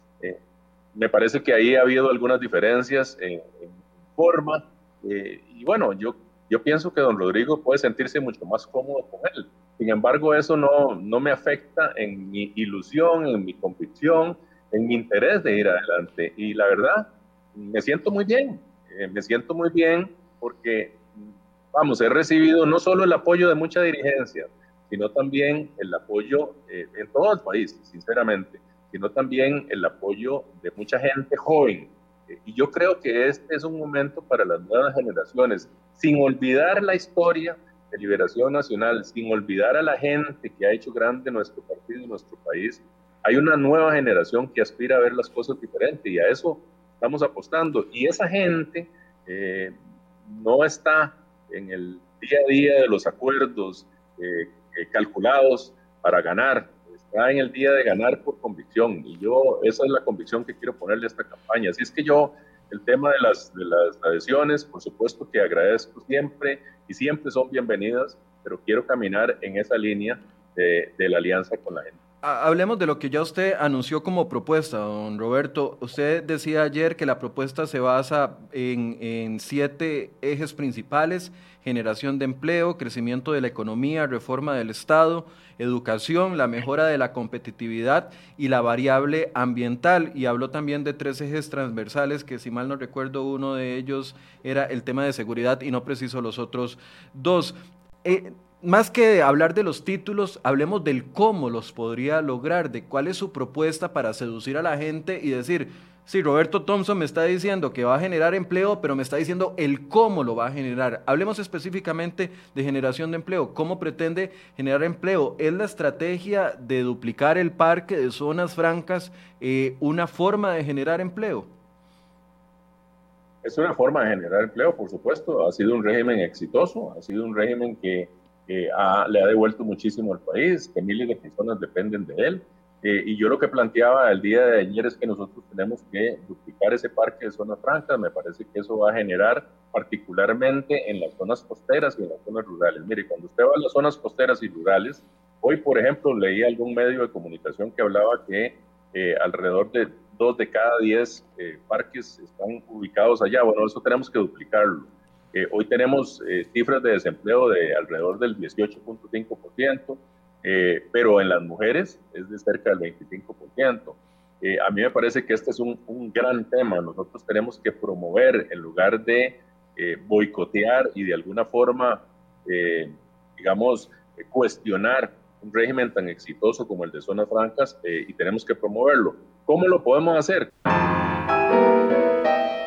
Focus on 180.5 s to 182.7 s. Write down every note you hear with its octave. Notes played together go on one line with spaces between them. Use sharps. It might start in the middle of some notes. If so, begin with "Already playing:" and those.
G#1 F2 F4 A5
E4 G4 G#5 E6
G3 A#3 B3 E4 A#4
B3 E4 A#4 C#5
D#5 E5 G5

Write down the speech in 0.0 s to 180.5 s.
me parece que ahí ha habido algunas diferencias en, en forma y bueno, yo, yo pienso que don Rodrigo puede sentirse mucho más cómodo con él. Sin embargo, eso no, no me afecta en mi ilusión, en mi convicción, en mi interés de ir adelante. Y la verdad, me siento muy bien, eh, me siento muy bien porque, vamos, he recibido no solo el apoyo de mucha dirigencia, sino también el apoyo eh, en todo el país, sinceramente, sino también el apoyo de mucha gente joven. Eh, y yo creo que este es un momento para las nuevas generaciones, sin olvidar la historia, de liberación nacional, sin olvidar a la gente que ha hecho grande nuestro partido y nuestro país, hay una nueva generación que aspira a ver las cosas diferentes y a eso estamos apostando. Y esa gente eh, no está en el día a día de los acuerdos eh, eh, calculados para ganar, está en el día de ganar por convicción. Y yo, esa es la convicción que quiero ponerle a esta campaña. Así es que yo, el tema de las, de las adhesiones, por supuesto que agradezco siempre y siempre son bienvenidas, pero quiero caminar en esa línea de, de la alianza con la gente. Hablemos de lo que ya usted anunció como propuesta, don Roberto. Usted decía ayer que la propuesta se basa en, en, siete ejes principales, generación de empleo, crecimiento de la economía, reforma del Estado, educación, la mejora de la competitividad y la variable ambiental. Y habló también de tres ejes transversales, que si mal no recuerdo uno de ellos era el tema de seguridad y no preciso los otros dos. Eh, más que hablar de los títulos, hablemos del cómo los podría lograr, de cuál es su propuesta para seducir a la gente y decir, sí, Roberto Thompson me está diciendo que va a generar empleo, pero me está diciendo el cómo lo va a generar. Hablemos específicamente de generación de empleo. ¿Cómo pretende generar empleo? ¿Es la estrategia de duplicar el parque de zonas francas eh, una forma de generar empleo? Es una forma de generar empleo, por supuesto. Ha sido un régimen exitoso, ha sido un régimen que le ha devuelto muchísimo al país, que miles de personas dependen de él. Eh, y yo lo que planteaba el día de ayer es que nosotros tenemos que duplicar ese parque de zonas francas. Me parece que eso va a generar particularmente en las zonas costeras y en las zonas rurales. Mire, cuando usted va a las zonas costeras y rurales, hoy, por ejemplo, leí algún medio de comunicación que hablaba que eh, alrededor de dos de cada diez eh, parques están ubicados allá. Bueno, eso tenemos que duplicarlo. Eh, hoy tenemos eh, cifras de desempleo de alrededor del 18.5%, eh, pero en las mujeres es de cerca del 25%. a mí me parece que este es un, un, gran tema. Nosotros tenemos que promover en lugar de boicotear y de alguna forma, digamos, cuestionar un régimen tan exitoso como el de Zonas Francas y tenemos que promoverlo. ¿Cómo lo podemos hacer?